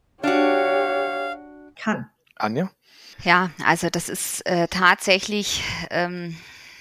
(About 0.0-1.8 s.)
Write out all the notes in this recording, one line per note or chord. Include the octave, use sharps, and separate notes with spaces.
D4 F#4 G4 C#5 F5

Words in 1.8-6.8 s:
kann. Anja? Ja, also das ist äh, tatsächlich, ähm,